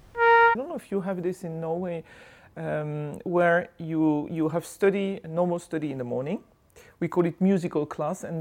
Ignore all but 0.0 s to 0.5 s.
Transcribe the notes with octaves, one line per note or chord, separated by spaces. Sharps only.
A#4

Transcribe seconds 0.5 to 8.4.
don't know if you have this in Norway, um, where you you have study normal study in the morning. We call it musical class, and